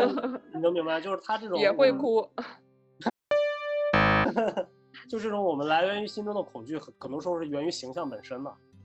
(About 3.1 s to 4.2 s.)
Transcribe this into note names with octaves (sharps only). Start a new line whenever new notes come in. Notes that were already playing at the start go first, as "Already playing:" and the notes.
D5
G#1